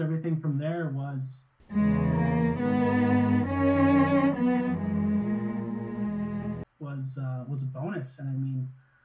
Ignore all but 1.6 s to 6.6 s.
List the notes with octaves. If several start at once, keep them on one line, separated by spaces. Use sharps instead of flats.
E2 C#3 E3 G#3
A#3
G#2 D#3 B3
F#2 D#3 C#4
F#2 E3 B3
G#3
A#2
G#3
E2 B2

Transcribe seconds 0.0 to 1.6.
Everything from there was